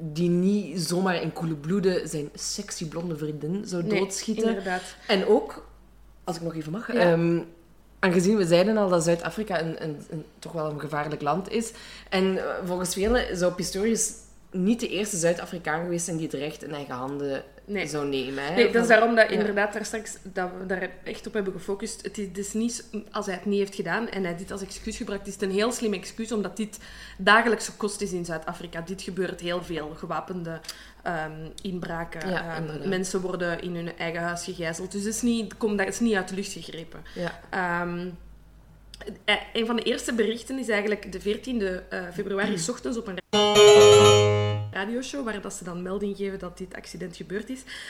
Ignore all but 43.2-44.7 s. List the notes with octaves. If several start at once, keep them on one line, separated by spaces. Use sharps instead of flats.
G#3
G#3 D#5
E5
G#2 D#5
E5
G#2
D#5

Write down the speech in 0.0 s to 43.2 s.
die niet zomaar in koele bloeden zijn sexy blonde vriendin zou Nee, doodschieten. inderdaad. En ook, als ik nog even mag, ehm, aangezien we zeiden al dat Zuid-Afrika een, een, een- toch wel een gevaarlijk land is. En eh, volgens velen zou Pistorius niet de eerste Zuid-Afrikaan geweest zijn die het recht in eigen handen Nee. zou nemen. Hè? Nee, dat is daarom dat ja. inderdaad daar straks dat we daar echt op hebben gefocust. Het is, het is niet, als hij het niet heeft gedaan en hij dit als excuus gebruikt, is het een heel slim excuus, omdat dit dagelijkse kost is in Zuid-Afrika. Dit gebeurt heel veel. Gewapende ehm, inbraken. Ja, ehm, mensen worden in hun eigen huis gegijzeld. Dus het is niet, kom, dat is niet uit de lucht gegrepen. Ja. Ehm, eh, een van de eerste berichten is eigenlijk de 14e eh, februari, s ochtends op een